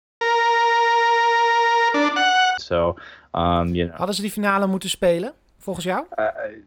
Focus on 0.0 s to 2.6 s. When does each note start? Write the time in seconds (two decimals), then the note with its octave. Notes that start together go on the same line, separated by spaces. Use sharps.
0.21 A#4
1.94 D4
2.16 F#5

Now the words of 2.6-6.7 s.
So, um, you know, Hadden ze die finale moeten spelen, volgens jou?